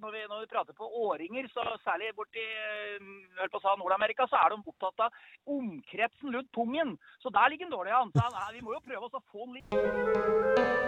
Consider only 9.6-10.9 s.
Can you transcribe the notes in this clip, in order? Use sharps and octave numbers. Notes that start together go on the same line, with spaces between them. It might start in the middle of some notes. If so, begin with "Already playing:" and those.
G#3 C5
B4
B4
A4
G#3 G#4
A4
C5
B3 D5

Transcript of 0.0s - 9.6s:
når vi, når vi prater på åringer, så særlig borti eh, på å Nord-Amerika, så er de opptatt av omkretsen rundt pungen. Så der ligger den dårlig an. Så han, vi må jo prøve oss å få den